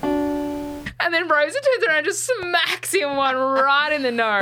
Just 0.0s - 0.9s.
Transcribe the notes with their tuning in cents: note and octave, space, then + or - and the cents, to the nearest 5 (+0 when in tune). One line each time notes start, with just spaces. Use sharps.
D4 -15 F#4 +0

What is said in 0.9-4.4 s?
And then Rosa turns around and just smacks him one right in the nose.